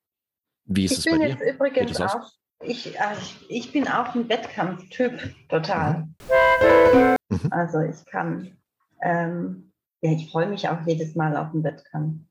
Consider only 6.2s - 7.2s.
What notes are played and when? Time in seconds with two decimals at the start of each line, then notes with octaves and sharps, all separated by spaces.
6.29 C5 E5 B5
6.61 E4 A4 C5 D5
6.69 B4
6.85 B4
6.93 C4 F#5
6.96 A4 C5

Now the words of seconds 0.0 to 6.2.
Wie ist ich es bei dir? Ich bin jetzt übrigens auch, ich, also ich, bin auch ein Wettkampftyp, total.